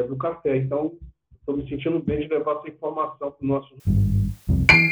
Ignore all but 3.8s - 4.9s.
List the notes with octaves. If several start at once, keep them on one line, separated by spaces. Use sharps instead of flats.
G#1 G2
E1 C2 F2
D#3 E3 C7 D7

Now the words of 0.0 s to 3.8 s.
do café. Então, estou me sentindo bem de levar essa informação para os nossos